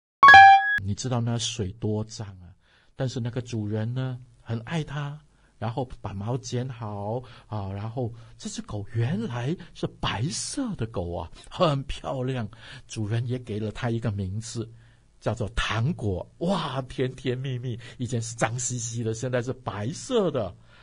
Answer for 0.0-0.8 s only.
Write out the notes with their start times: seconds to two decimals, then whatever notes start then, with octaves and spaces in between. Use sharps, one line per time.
0.23 C#6
0.28 G#6
0.34 G5